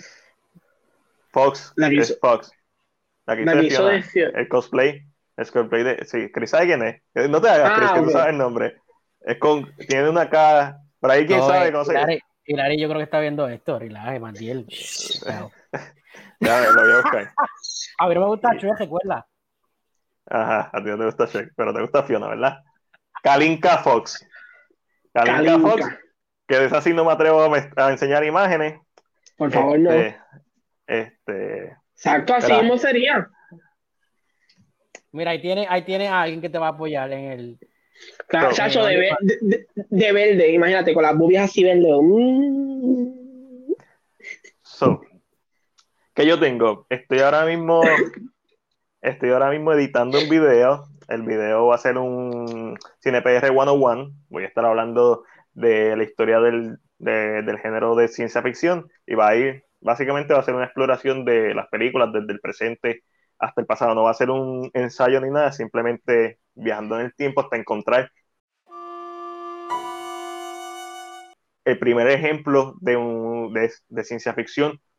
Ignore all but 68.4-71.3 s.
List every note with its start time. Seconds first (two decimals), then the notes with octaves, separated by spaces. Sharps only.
68.72 F4 D6
69.70 F#5 B5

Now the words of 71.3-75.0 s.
el primer ejemplo de, un, de, ciencia ficción